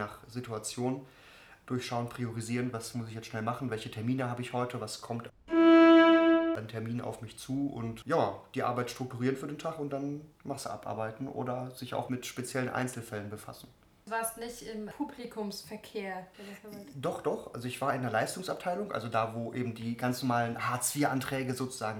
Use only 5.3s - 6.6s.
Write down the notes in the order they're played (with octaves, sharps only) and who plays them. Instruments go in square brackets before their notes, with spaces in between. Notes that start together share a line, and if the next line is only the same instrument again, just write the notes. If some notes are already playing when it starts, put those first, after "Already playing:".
[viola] E4